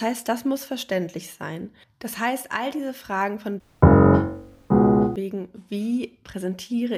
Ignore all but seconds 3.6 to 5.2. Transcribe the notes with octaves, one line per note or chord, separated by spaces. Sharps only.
F#1 F#2 C#3 G#3
C#2 B2 G#3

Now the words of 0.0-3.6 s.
heißt, das muss verständlich sein. Das heißt, all diese Fragen von